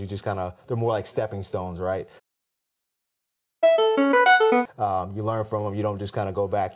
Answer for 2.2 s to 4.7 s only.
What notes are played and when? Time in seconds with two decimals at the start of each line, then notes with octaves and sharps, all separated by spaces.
3.63 E5
3.78 A4
3.97 C#4
4.13 B4
4.26 F#5
4.40 A4
4.52 B3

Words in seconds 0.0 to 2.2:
You just kind of, they're more like stepping stones, right?